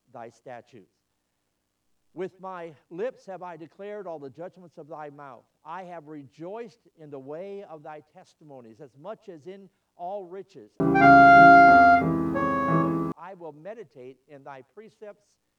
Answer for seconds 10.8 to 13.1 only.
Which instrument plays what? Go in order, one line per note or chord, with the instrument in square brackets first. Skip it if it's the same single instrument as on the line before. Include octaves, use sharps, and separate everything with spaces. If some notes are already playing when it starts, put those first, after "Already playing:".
Already playing: [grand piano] C#2 C#3 E3 G3
[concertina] G5
[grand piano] C#2 [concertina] F5
[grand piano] C#3 E3 G3
F2
E3 G#3
[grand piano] F2 [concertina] C#5
[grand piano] E3 G#3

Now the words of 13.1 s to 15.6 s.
I will meditate in thy precepts